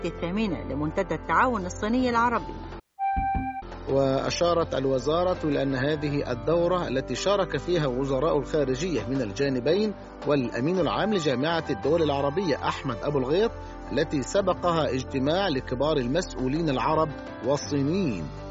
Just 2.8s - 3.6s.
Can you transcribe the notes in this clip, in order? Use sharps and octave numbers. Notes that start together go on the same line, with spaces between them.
G5
C#4
C4